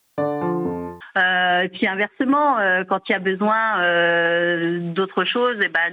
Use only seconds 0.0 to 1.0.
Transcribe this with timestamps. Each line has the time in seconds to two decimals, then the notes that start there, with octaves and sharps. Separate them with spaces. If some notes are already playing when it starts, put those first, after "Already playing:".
0.18 D3 D5
0.41 F3
0.65 F2